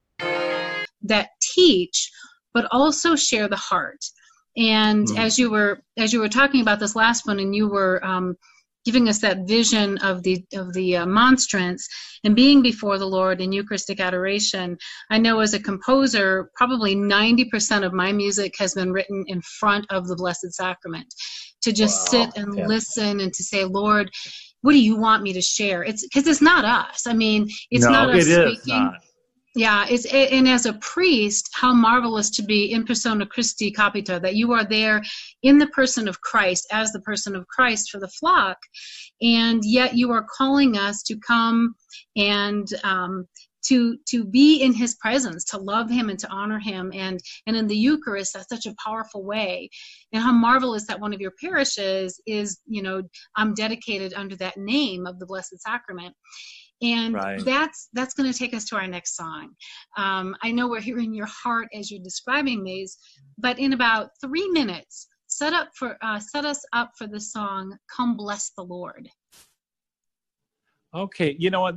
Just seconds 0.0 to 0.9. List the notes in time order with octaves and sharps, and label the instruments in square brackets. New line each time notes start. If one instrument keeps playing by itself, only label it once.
[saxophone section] D#3 F3 [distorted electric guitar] A4
[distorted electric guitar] A#4
G#4